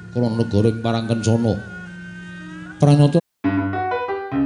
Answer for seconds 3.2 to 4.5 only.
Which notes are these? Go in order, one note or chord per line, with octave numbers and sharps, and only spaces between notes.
G2
G2
F#4
B4
G4
C#2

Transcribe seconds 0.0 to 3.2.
krana negara ing parangkencana pranyata